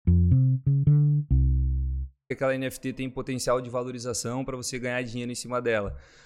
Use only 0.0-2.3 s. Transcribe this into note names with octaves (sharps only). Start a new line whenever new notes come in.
F2
C3
C#3
D3
C2